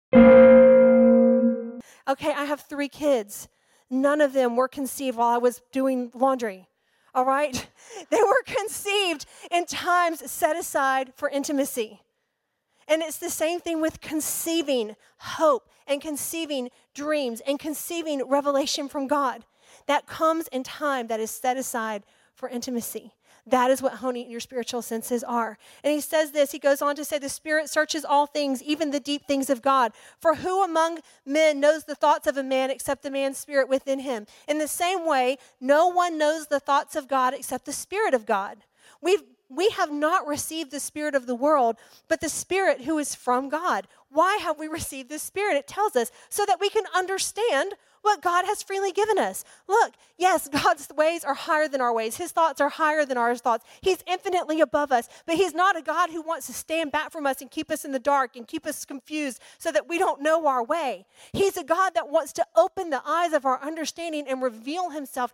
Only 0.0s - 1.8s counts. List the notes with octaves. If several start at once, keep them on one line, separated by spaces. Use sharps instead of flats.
A#3 C5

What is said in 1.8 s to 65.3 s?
Okay, I have three kids. None of them were conceived while I was doing laundry. All right? They were conceived in times set aside for intimacy. And it's the same thing with conceiving hope and conceiving dreams and conceiving revelation from God. That comes in time that is set aside for intimacy. That is what honing your spiritual senses are. And he says this, he goes on to say, The Spirit searches all things, even the deep things of God. For who among men knows the thoughts of a man except the man's spirit within him? In the same way, no one knows the thoughts of God except the Spirit of God. We've we have not received the Spirit of the world, but the Spirit who is from God. Why have we received the Spirit? It tells us so that we can understand what God has freely given us. Look, yes, God's ways are higher than our ways. His thoughts are higher than our thoughts. He's infinitely above us, but He's not a God who wants to stand back from us and keep us in the dark and keep us confused so that we don't know our way. He's a God that wants to open the eyes of our understanding and reveal Himself